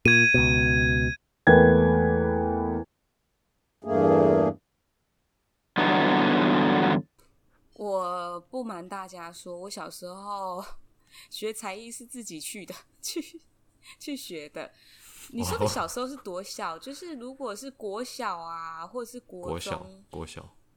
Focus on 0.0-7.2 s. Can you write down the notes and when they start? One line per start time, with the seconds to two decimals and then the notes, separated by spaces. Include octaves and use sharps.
0.05 A#2 G#6 D#7
0.34 C#2 B2
1.47 E2 A3 A#3 B4 G5 G#6
3.84 E2 G2 A3 A#3 G#4
5.78 E2 G2 D3 F#3 B3 D#4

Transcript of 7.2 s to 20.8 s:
我不瞒大家说，我小时候学才艺是自己去的，去去学的。你说的小时候是多小？哦、就是如果是国小啊，或者是国中，国小，国小。